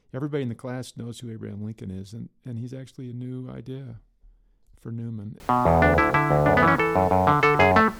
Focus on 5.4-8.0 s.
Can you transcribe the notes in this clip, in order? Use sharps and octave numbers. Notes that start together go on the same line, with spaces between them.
B2
E2
D2 D4
D3 E4
D3 E4
D2
F#2 D4
B3
E3 C#4
E3 A4
F#2
F#2
D3
D3 A4
F#2 G#4
A3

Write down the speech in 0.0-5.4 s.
everybody in the class knows who Abraham Lincoln is, and, and he's actually a new idea for Newman.